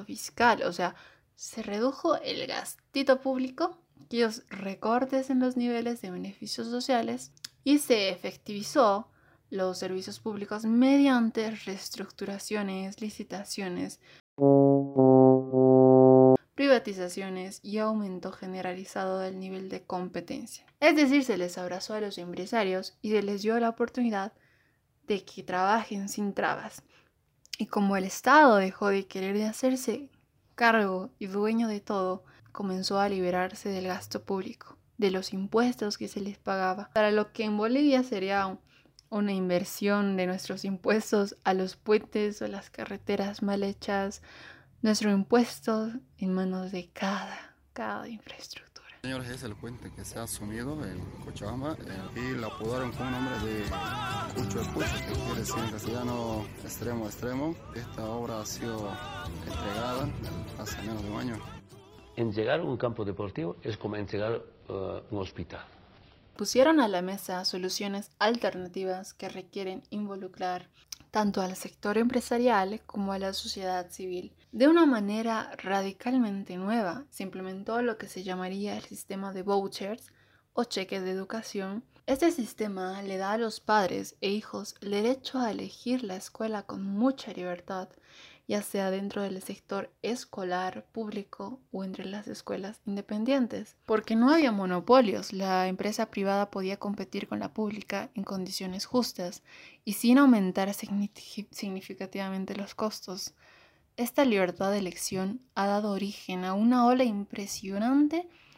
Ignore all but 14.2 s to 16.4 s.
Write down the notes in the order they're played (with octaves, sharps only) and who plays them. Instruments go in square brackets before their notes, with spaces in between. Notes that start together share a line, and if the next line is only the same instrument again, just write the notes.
[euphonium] C#3
C3
C3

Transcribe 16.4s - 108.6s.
privatizaciones y aumento generalizado del nivel de competencia. Es decir, se les abrazó a los empresarios y se les dio la oportunidad de que trabajen sin trabas. Y como el Estado dejó de querer de hacerse cargo y dueño de todo, comenzó a liberarse del gasto público, de los impuestos que se les pagaba, para lo que en Bolivia sería una inversión de nuestros impuestos a los puentes o las carreteras mal hechas, nuestro impuesto en manos de cada, cada infraestructura. Señores, es el puente que se ha asumido en Cochabamba eh, y la apodaron con un nombre de Cucho Cucho, que quiere decir en castellano extremo extremo. Esta obra ha sido entregada hace menos de un año. Entregar un campo deportivo es como entregar uh, un hospital. Pusieron a la mesa soluciones alternativas que requieren involucrar tanto al sector empresarial como a la sociedad civil. De una manera radicalmente nueva, se implementó lo que se llamaría el sistema de vouchers o cheques de educación. Este sistema le da a los padres e hijos el derecho a elegir la escuela con mucha libertad ya sea dentro del sector escolar público o entre las escuelas independientes, porque no había monopolios, la empresa privada podía competir con la pública en condiciones justas y sin aumentar significativamente los costos. Esta libertad de elección ha dado origen a una ola impresionante